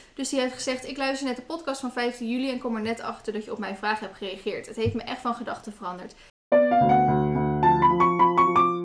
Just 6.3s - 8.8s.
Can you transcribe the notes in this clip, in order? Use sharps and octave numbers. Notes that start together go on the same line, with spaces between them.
B3 D5
F5
D2
F#5
D2
D2
F3 A5
B5
F3
C#6
F3 B5
C#6
F3
D6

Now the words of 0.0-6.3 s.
Dus die heeft gezegd, ik luister net de podcast van 15 juli en kom er net achter dat je op mijn vraag hebt gereageerd. Het heeft me echt van gedachten veranderd.